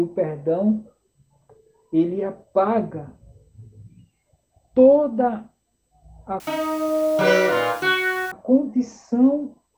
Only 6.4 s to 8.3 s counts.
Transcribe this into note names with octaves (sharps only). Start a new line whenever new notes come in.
D#4
F#3 G4 B4
A#2 F4
F#4